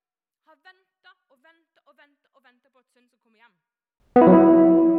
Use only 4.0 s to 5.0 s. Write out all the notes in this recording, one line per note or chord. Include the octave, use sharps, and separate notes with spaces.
B3
E4
F#3
E4